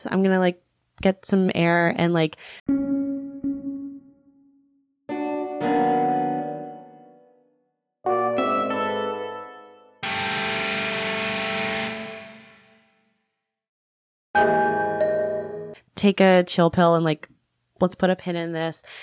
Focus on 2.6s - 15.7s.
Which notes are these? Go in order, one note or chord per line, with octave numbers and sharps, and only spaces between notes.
C#4
C#4
D4 F#4
D#3 F#3 A#3 B3 C#4 D4
A#2 F#4 D5
G#2 C4 D5 E5
A4 B4
G3 A3
D#2 G#2 E3 G#5 G6
D#5